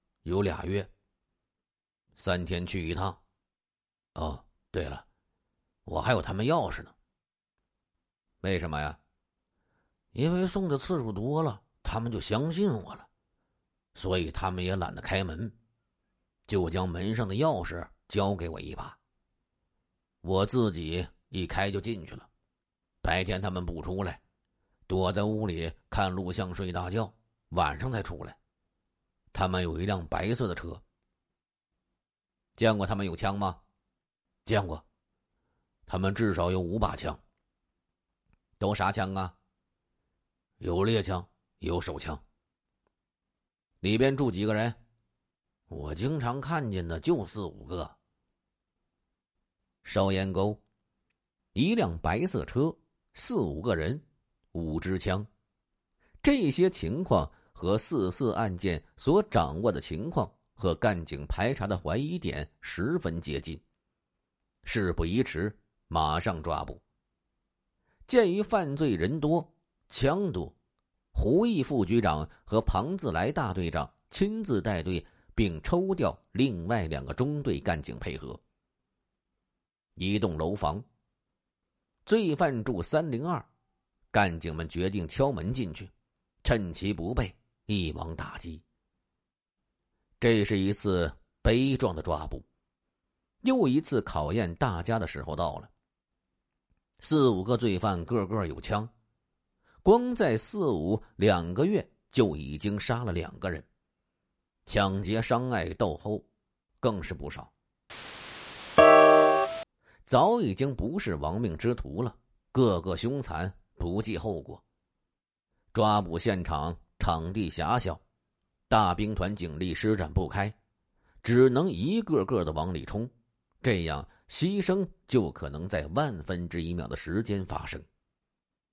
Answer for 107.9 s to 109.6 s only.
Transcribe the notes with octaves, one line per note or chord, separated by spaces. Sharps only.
D#3 G4 C#5 E5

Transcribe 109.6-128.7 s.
早已经不是亡命之徒了，个个凶残，不计后果。抓捕现场场地狭小，大兵团警力施展不开，只能一个个的往里冲，这样牺牲就可能在万分之一秒的时间发生。